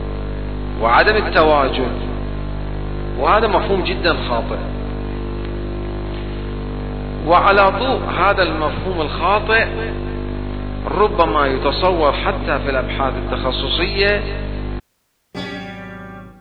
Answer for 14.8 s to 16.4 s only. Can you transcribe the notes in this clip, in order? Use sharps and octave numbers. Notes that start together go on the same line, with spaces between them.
G#1 B2 F#3 G3 C#4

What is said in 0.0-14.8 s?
وعدم التواجد. وهذا مفهوم جدا خاطئ. وعلى ضوء هذا المفهوم الخاطئ ربما يتصور حتى في الأبحاث التخصصية